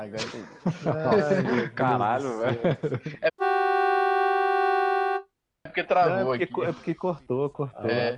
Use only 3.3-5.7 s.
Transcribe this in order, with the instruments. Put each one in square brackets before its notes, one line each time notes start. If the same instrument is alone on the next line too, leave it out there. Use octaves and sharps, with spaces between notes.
[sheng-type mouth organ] F#4 G4